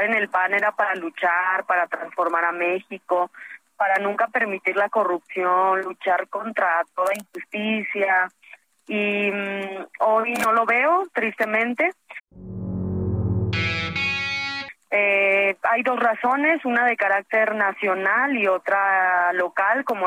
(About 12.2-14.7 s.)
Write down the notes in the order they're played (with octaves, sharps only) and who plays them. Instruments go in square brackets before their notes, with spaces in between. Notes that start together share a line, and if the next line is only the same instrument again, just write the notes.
[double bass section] F#1 A2
[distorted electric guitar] E3
C#4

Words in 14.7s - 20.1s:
Eh, hay dos razones, una de carácter nacional y otra local, como